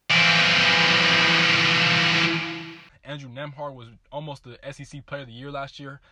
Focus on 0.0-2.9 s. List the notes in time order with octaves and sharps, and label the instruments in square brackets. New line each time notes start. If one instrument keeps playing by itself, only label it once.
[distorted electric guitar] E3 F3